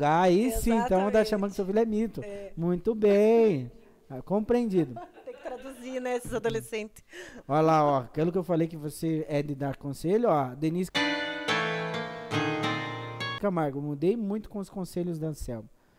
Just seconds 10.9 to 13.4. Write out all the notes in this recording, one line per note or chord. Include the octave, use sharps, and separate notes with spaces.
D4 D#4 B4 D5 F5 F#5
E3 A3 E4 C#5 F5 G5
A#3
A#2 D3 D#3 D#4 G#4
A#2 C4 A#4 D5
C#5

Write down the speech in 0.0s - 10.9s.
aí sim, então tá Exatamente. chamando que seu filho é Mito. É. Muito bem. Ah, Compreendido. Traduzir, né, esses adolescentes. Olha lá, ó, aquilo que eu falei que você é de dar conselho, ó, Denise